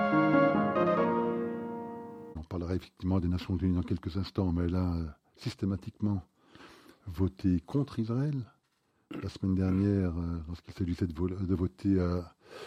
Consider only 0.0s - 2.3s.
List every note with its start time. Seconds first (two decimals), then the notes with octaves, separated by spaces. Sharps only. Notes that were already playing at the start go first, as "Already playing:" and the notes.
Already playing: G#3 C#5 F5
0.12 D#3
0.33 C#4
0.55 G#3
0.76 F3 C5 D#5
0.87 C5 D#5
0.97 A#3 A#4 C#5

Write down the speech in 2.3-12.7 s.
on parlera effectivement des Nations Unies dans quelques instants, mais elle a systématiquement voté contre Israël. La semaine dernière, lorsqu'il s'agissait de, de, voter à,